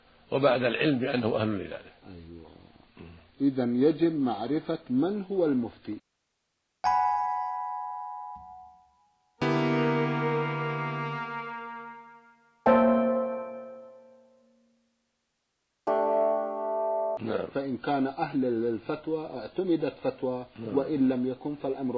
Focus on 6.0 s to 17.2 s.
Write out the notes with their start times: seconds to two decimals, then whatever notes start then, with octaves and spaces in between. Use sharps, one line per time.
6.84 F#5 G#5 B5
9.41 D3 A#3 B3 E4 G4 A#4
12.66 A#3 C5 C#5 E5 G5 A5
15.87 A3 D4 G4